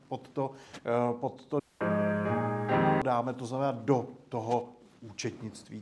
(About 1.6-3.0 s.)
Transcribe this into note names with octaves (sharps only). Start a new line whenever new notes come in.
G#2 F3 G#3 D#4
A#2 G#3 D#4 G#4
F2 D#3 G#3 C4 G4